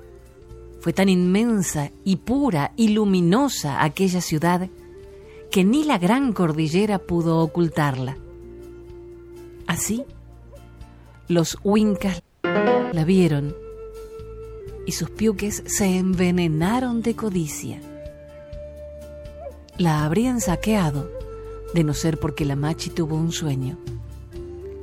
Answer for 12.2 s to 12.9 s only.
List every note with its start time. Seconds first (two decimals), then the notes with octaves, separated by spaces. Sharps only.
12.44 F3 F4
12.55 G#3 G#4
12.67 B3 B4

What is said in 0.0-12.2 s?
Fue tan inmensa y pura y luminosa aquella ciudad que ni la gran cordillera pudo ocultarla. Así, los huincas